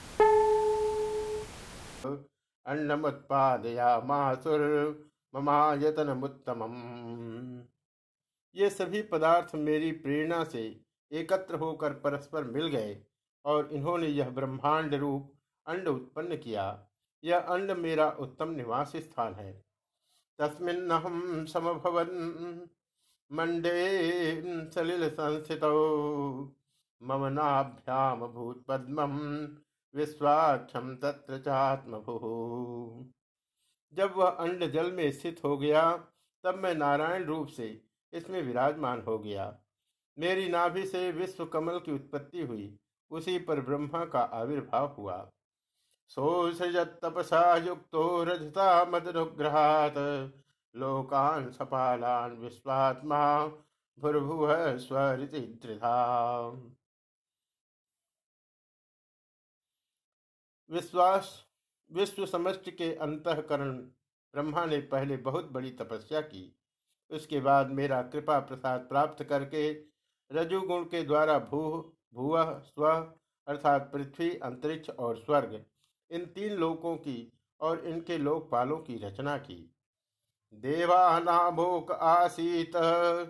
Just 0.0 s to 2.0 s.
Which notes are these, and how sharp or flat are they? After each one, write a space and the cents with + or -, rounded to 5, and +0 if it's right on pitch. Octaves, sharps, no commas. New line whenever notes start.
G#4 +45 A5 +0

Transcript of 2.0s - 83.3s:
अन्नमुत्पादया मासुर ममायतनमुत्तम ये सभी पदार्थ मेरी प्रेरणा से एकत्र होकर परस्पर मिल गए और इन्होंने यह ब्रह्मांड रूप अंड उत्पन्न किया। यह अंड मेरा उत्तम निवास स्थान है। तस्मिन्नहम समभवन मंडे सलिल संस्थित। मम नाभ्याम भूत पद्म विश्वाक्षम तत्र चात्मभु। जब वह अंड जल में स्थित हो गया, तब मैं नारायण रूप से इसमें विराजमान हो गया। मेरी नाभि से विश्व कमल की उत्पत्ति हुई, उसी पर ब्रह्मा का आविर्भाव हुआ। सोसृजत्तपसा युक्तो रजता मदनुग्रहात् लोकान् सपालान् विश्वात्मा भुर्भुव स्वरिति त्रिधा। विश्वास विश्व समष्टि के अंतकरण ब्रह्मा ने पहले बहुत बड़ी तपस्या की। उसके बाद मेरा कृपा प्रसाद प्राप्त करके रजुगुण के द्वारा भू, भूव, स्व अर्थात पृथ्वी, अंतरिक्ष और स्वर्ग इन तीन लोकों की और इनके लोकपालों की रचना की। देवानाभोक आसीत